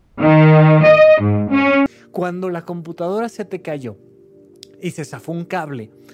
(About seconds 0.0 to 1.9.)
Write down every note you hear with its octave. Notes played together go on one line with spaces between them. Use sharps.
D#3
D#5
G#2
C#4